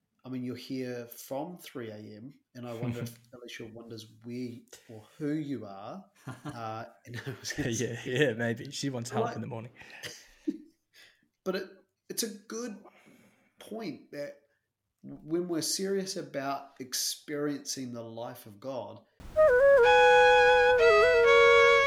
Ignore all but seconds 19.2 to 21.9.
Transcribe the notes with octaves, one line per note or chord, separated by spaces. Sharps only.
D#5
B4
C#5
A#4
B4 G#5
A#4 E5
G#4
B4
A#4
C#5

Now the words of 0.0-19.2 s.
I mean, you're here from 3 a.m., and I wonder if Alicia wonders where or who you are. Uh, yeah, yeah, maybe she wants help like, in the morning. but it, it's a good point that when we're serious about experiencing the life of God,